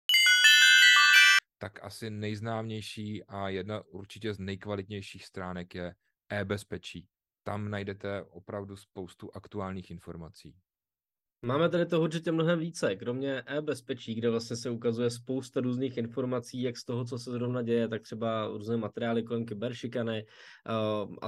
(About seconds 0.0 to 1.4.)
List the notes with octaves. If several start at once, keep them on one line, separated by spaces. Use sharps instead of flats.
C7 F#7
F#6
A6 E7 G7
G6
B6 F#7
D6
G6 D7 F#7